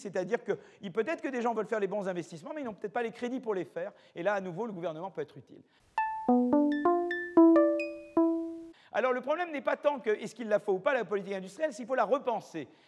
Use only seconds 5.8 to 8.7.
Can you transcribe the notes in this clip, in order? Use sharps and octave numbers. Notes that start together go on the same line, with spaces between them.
A5
B3
D4
A6
F4
A6
E4
D5
D#7
E4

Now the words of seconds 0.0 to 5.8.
C'est-à-dire que peut-être que des gens veulent faire les bons investissements, mais ils n'ont peut-être pas les crédits pour les faire. Et là, à nouveau, le gouvernement peut être utile.